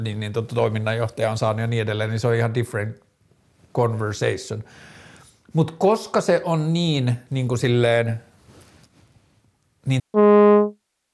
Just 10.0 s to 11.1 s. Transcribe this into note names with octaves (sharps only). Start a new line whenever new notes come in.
G#3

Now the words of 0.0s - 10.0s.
niin, niin, toiminnanjohtaja on saanut ja niin edelleen, niin se on ihan different conversation. Mutta koska se on niin, niin kuin silleen, niin